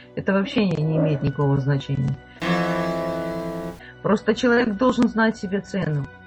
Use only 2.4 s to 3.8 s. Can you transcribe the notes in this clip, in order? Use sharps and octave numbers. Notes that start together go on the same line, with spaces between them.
F2 G#2 E3